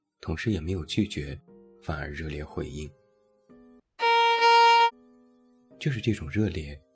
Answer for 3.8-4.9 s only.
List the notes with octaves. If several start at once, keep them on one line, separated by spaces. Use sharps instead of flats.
A#4
A#4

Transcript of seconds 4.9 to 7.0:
就是这种热烈，